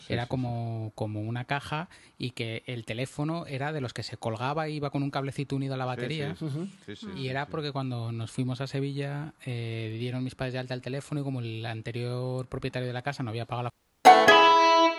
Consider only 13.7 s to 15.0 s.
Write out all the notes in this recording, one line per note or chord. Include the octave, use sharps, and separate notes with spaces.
E3 A3 F#5
G#4 E5 B5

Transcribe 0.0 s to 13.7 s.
Sí, era sí, como, como una caja y que el teléfono era de los que se colgaba y iba con un cablecito unido a la batería. Sí, sí, sí, sí, Y era porque cuando nos fuimos a Sevilla eh, dieron mis padres de alta el teléfono y como el anterior propietario de la casa no había pagado la